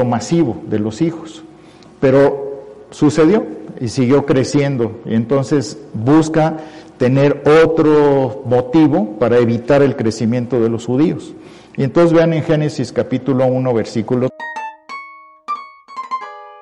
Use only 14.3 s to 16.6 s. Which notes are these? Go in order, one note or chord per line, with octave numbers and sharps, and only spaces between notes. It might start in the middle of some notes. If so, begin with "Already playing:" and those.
Already playing: D#4
A#5
A5
C#6
D6
C#6
C#6
C6
B5
C6
G#4 B4 D5 B5